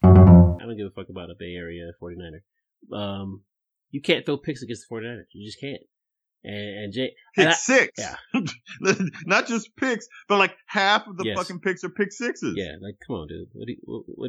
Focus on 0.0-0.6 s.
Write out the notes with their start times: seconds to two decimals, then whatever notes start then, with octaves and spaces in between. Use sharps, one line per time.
0.04 F#2
0.15 F#2
0.27 F2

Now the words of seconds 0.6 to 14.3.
I don't give a fuck about a Bay Area 49er. Um, you can't throw picks against the 49ers. You just can't. And, and Jay, pick and six. Yeah. Not just picks, but like half of the yes. fucking picks are pick sixes. Yeah. Like, come on, dude. What are you, what, what